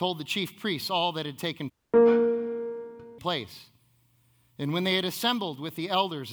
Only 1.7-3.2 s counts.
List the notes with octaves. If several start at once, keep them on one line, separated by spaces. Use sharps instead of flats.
A#3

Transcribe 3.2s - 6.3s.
place. And when they had assembled with the elders